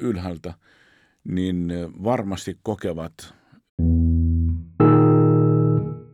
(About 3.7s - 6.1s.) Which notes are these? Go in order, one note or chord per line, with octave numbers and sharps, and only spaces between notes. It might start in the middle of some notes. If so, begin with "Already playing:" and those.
E2
A#2 D#3 G#4 E6